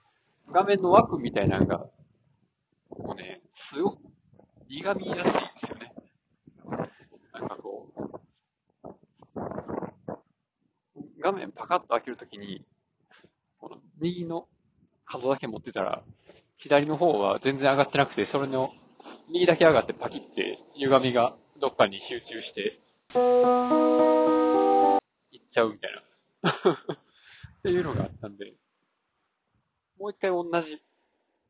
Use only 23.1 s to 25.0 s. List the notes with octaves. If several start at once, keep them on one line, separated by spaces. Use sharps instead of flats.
B3
B3
D#4
D#4
D#4
G4
D4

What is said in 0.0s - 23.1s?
画面の枠みたいなのが、もうね、すごく歪みやすいんですよね。なんかこう、画面パカッと開けるときに、この右の角だけ持ってたら、左の方は全然上がってなくて、それの右だけ上がってパキって歪みがどっかに集中して